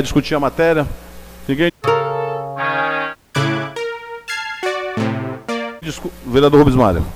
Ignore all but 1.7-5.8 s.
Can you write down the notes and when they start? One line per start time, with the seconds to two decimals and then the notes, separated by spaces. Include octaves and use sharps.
1.84 C#3 A4 A#4
2.58 D#3 C#4
3.35 A2 C#3 E4 D6 F#6 G#6
3.76 A#4
4.28 A5 F6 G#6 C7
4.63 F#4 D5
4.97 A2 C3
5.49 A#3 D5